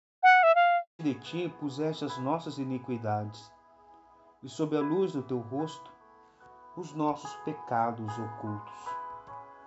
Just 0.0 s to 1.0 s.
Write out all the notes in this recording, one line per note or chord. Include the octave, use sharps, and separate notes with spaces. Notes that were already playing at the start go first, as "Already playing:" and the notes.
F#5
E5
F5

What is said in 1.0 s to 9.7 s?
de ti puseste as nossas iniquidades, e sob a luz do teu rosto os nossos pecados ocultos.